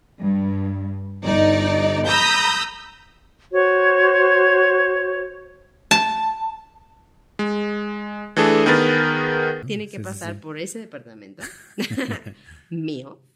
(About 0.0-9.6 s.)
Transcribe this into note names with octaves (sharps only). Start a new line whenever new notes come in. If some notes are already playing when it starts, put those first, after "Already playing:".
G2
G1 D#4 D5
A#5 B5 D#6 E6 G6 A#6
F#4 C5 C#5
A5
G#3
E3 A3 D4 G#4 A4
D#3 B3 G#4 A#4 B4 A6